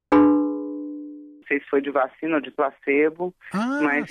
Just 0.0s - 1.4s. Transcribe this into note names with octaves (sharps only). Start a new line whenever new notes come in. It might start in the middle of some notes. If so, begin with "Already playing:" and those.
D4 G#4 B4 B5 C6